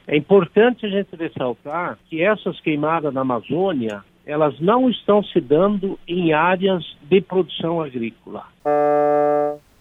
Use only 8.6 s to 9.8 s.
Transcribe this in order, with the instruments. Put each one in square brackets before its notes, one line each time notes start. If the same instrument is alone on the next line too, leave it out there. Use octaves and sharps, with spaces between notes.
[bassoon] D3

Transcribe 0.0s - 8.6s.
É importante a gente ressaltar que essas queimadas na Amazônia, elas não estão se dando em áreas de produção agrícola.